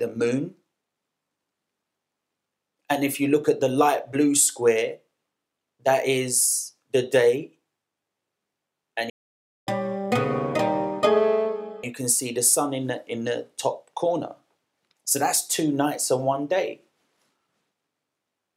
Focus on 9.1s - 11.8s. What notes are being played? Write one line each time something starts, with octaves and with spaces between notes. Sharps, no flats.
G3 C#5
D#2 C#3 B3
G3 D#4
A3 G#4 D#5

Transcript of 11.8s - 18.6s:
you can see the sun in the in the top corner. So that's two nights and one day.